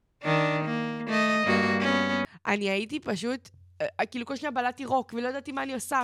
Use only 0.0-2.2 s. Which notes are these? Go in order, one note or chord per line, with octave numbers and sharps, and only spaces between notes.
D#3 D4
A#3
A3 D#5
G2 A#3 F#4
B3 C#4